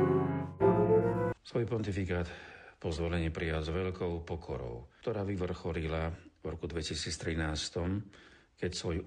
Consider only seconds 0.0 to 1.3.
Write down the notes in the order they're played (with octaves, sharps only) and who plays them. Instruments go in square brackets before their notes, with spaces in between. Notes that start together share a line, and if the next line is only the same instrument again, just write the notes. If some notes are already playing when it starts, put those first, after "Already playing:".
Already playing: [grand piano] F#2 C#3 E3 G3 C4 [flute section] F#4
[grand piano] B1 A2 F3 [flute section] G4
[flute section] G#4
A4
A#4
B4